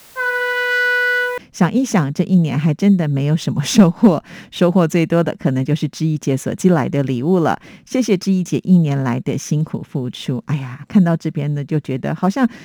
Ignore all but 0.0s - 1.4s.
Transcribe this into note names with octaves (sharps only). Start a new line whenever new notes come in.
B4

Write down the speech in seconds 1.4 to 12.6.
想一想，这一年还真的没有什么收获， 收获最多的可能就是志毅。姐所寄来的礼物了，谢谢志怡姐一年来的辛苦付出。哎呀，看到这边呢，就觉得好像